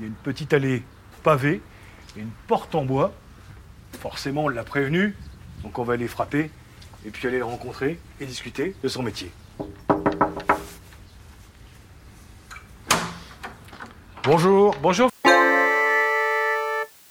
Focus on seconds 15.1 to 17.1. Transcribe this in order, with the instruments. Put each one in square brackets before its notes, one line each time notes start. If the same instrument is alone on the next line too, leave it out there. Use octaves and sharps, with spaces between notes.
[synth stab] C#4 F4 C5 [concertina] A4 D5 [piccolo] B6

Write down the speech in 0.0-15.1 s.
a une petite allée pavée et une porte en bois. Forcément, on l'a prévenu, donc on va aller frapper et puis aller le rencontrer et discuter de son métier. Bonjour, Bonjour